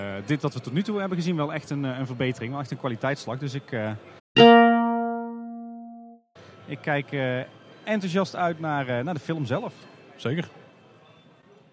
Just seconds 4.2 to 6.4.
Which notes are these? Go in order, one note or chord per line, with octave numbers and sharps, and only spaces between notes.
A#3 A#4 A#5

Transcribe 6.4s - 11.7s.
ik kijk eh, enthousiast uit naar, eh, naar de film zelf. Zeker.